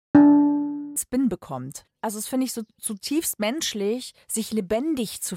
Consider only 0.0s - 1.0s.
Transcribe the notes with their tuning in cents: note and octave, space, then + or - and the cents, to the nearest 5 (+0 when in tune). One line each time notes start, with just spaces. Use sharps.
D4 -20